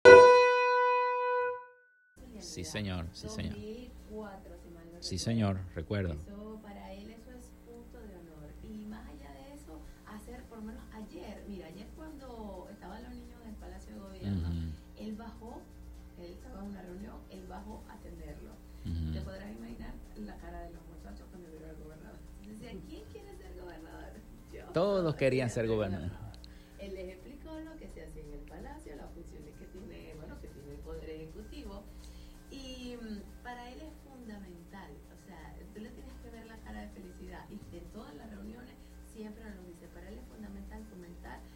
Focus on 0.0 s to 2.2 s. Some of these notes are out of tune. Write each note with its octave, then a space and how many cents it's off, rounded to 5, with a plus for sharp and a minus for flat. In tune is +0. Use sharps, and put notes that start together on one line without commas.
B4 +0